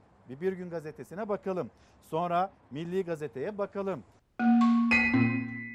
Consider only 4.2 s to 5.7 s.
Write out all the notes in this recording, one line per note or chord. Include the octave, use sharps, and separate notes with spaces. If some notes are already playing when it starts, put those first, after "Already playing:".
A#3
C#6
B6 C7 D#7
A#2 C4